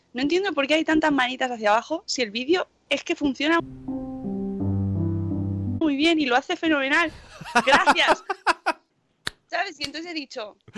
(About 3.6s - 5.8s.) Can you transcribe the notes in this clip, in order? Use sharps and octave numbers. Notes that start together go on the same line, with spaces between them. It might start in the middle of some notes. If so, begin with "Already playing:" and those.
Already playing: C3
C4
G3
G2
E3
G2
B3